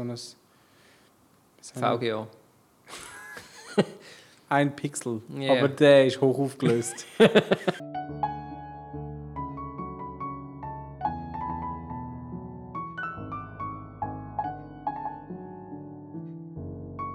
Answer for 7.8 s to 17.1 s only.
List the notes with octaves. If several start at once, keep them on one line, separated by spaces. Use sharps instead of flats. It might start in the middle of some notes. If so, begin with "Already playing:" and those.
Already playing: D3 E5
F#5
D2
G#5
D3
D2
C#2 B5
C#6
F#3 C#6
B5
C#3 C#6
C#2 A5
F#5
E2 G#5
A5
B5
E2 A5
B5
B2 A5
F#3
E3 C#6
F#6
E6
G#1
D6
G#1 C#6
G#1 G#5
G#5
D3 F#5
D3 G#5
A5
G#5
F#3
D3
E3
F#1
C#6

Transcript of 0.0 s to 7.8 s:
ein... VGA. Ein Pixel. Ja. Aber der ist hoch aufgelöst.